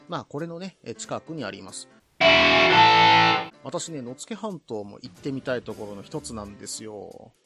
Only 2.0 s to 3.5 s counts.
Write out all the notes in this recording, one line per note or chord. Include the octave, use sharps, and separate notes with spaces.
E4 F#4
E3 A4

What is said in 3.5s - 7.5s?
私ね、野付半島も行ってみたいところの一つなんですよ。